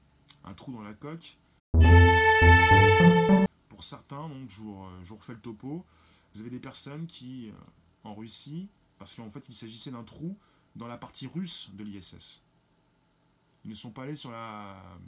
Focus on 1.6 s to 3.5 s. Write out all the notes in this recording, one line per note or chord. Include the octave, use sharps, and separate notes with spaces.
E2
F2 A4
F2
G2
F3
G3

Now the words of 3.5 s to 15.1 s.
pour certains, donc je vous, refais le topo, vous avez des personnes qui, euh, en Russie, parce qu'en fait il s'agissait d'un trou dans la partie russe de l'ISS. Ils ne sont pas allés sur la...